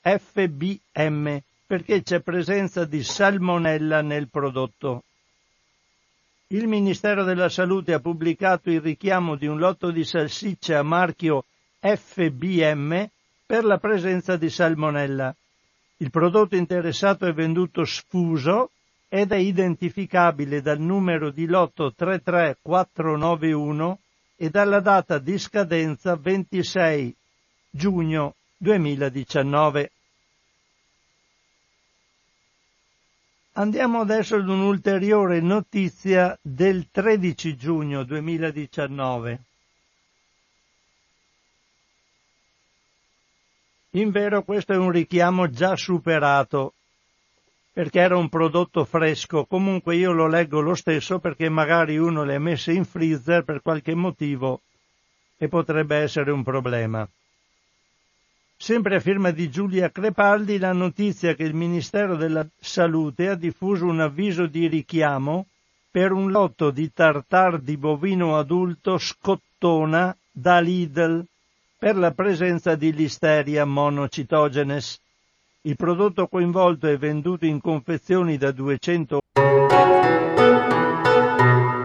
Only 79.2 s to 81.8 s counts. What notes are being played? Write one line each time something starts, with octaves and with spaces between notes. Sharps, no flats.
C#3
F#3 C#4 F#4
E3
B3 A4
E3
B3 A4
B2